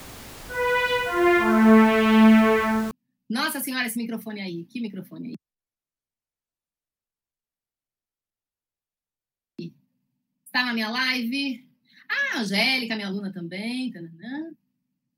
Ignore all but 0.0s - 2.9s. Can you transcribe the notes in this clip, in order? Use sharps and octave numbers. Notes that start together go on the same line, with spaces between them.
B4
F4
A3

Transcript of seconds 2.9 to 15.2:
Nossa senhora, esse microfone aí. Que microfone aí? Está na minha live. Ah, Angélica, minha aluna também. Tananã.